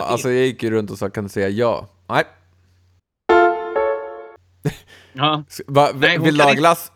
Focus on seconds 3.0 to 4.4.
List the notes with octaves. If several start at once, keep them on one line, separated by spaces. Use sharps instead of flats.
F4 A4
A4 C#5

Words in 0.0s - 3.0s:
Alltså jag gick ju runt och sa, kan du säga ja? Nej.